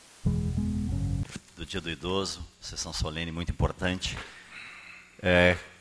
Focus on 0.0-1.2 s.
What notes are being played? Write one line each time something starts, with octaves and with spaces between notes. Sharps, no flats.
F#1 E2 B2 E3 G#3
G#3 B3
G#1 F#2 C#3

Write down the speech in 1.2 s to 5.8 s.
do Dia do Idoso, sessão solene muito importante. É,